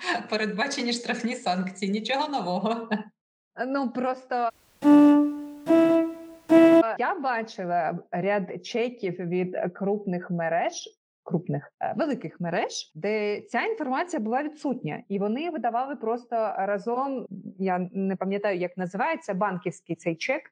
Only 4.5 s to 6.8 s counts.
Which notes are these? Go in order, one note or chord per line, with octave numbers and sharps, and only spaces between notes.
D4
E4
E4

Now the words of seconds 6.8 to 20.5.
я бачила ряд чеків від крупних мереж. Крупних е, великих мереж, де ця інформація була відсутня, і вони видавали просто разом. Я не пам'ятаю, як називається банківський цей чек.